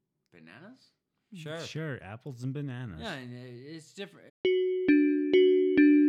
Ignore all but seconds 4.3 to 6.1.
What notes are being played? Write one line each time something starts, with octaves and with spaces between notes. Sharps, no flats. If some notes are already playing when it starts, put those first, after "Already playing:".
F#4
D4
F#4
D4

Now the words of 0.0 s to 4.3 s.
bananas. Sure. Sure, apples and bananas. Yeah, and it's different.